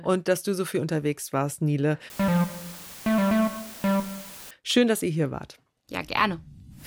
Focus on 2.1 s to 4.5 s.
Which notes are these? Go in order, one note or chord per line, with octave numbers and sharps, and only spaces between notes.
G3
F3
A3
G3
A3
G3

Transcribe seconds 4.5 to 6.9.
Schön, dass ihr hier wart. Ja, gerne.